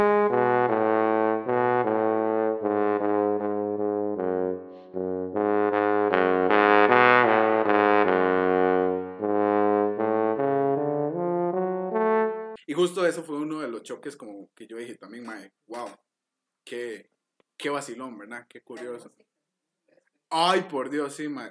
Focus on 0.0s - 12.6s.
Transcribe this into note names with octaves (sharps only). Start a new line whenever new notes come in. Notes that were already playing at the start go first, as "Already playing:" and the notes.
Already playing: G#3
B2
A2
B2
A2
G#2
G#2
G#2
G#2
F#2
F#2
G#2
G#2
F#2
G#2
B2
A2
G#2
F#2
G#2
A2
C#3
D3
F3
F#3
A3